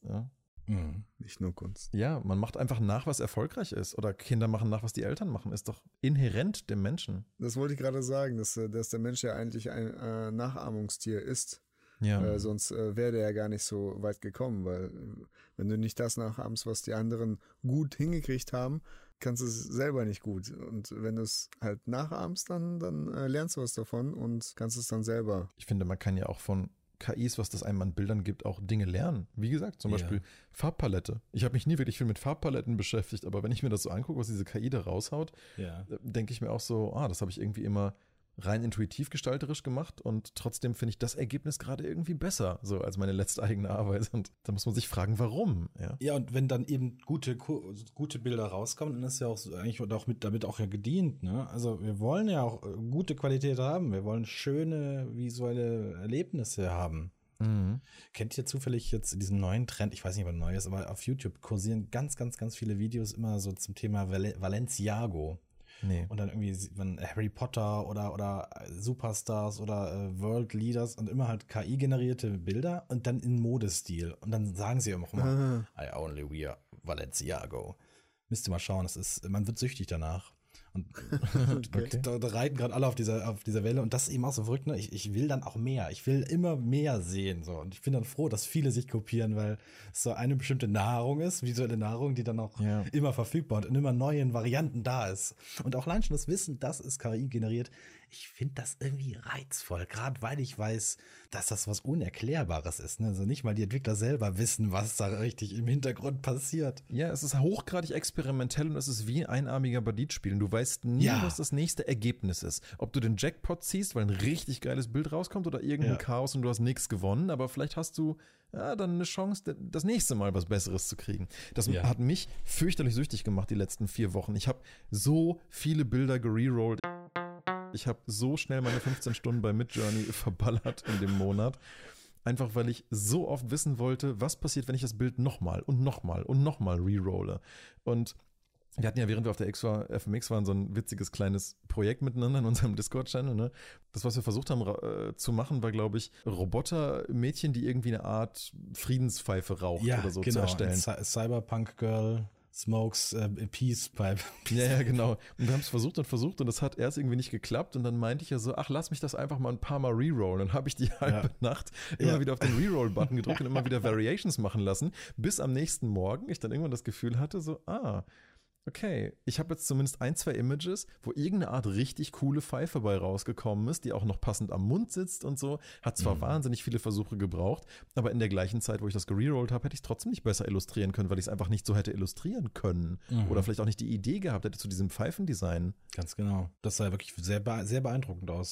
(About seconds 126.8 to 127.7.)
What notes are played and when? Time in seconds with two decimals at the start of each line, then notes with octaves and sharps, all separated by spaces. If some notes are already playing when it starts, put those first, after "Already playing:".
126.84 F3
127.16 F3
127.47 F#3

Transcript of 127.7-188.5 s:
Ich habe so schnell meine 15 Stunden bei Midjourney verballert in dem Monat. Einfach weil ich so oft wissen wollte, was passiert, wenn ich das Bild nochmal und nochmal und nochmal rerolle. Und wir hatten ja, während wir auf der X war, FMX waren, so ein witziges kleines Projekt miteinander in unserem Discord-Channel. Ne? Das, was wir versucht haben äh, zu machen, war, glaube ich, Roboter-Mädchen, die irgendwie eine Art Friedenspfeife raucht ja, oder so genau. zu erstellen. Cyberpunk Girl smokes äh, Peace Pipe. Ja, ja, genau. Und wir haben es versucht und versucht und das hat erst irgendwie nicht geklappt und dann meinte ich ja so, ach, lass mich das einfach mal ein paar Mal rerollen. Und dann habe ich die halbe ja. Nacht immer ja. wieder auf den Reroll-Button gedrückt und immer wieder Variations machen lassen, bis am nächsten Morgen ich dann irgendwann das Gefühl hatte, so, ah, Okay, ich habe jetzt zumindest ein, zwei Images, wo irgendeine Art richtig coole Pfeife bei rausgekommen ist, die auch noch passend am Mund sitzt und so. Hat zwar mhm. wahnsinnig viele Versuche gebraucht, aber in der gleichen Zeit, wo ich das gerollt habe, hätte ich es trotzdem nicht besser illustrieren können, weil ich es einfach nicht so hätte illustrieren können. Mhm. Oder vielleicht auch nicht die Idee gehabt hätte zu diesem Pfeifendesign. Ganz genau. Das sah wirklich sehr, sehr beeindruckend aus.